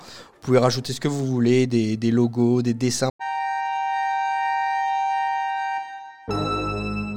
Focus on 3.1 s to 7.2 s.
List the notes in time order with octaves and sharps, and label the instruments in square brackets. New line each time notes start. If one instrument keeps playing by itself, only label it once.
[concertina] G5 A#5
[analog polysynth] G#1 G#2 E6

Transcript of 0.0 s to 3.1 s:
Vous pouvez rajouter ce que vous voulez, des, logos, des dessins.